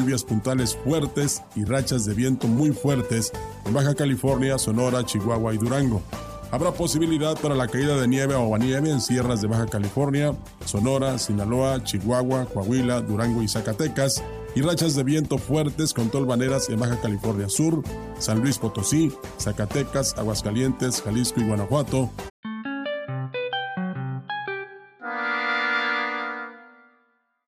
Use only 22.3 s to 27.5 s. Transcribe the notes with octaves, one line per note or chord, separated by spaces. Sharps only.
A3
C#4
D5
C3
B4
G5
F#3
C3
G#5
G4
A#3 B3 D4 F5